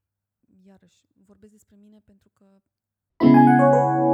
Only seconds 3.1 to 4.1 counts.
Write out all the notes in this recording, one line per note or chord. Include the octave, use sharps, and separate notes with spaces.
C#3 G#3 B3 E4 B5
G#5
F#5
C#5
B4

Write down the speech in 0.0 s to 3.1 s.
iarăși, vorbesc despre mine pentru că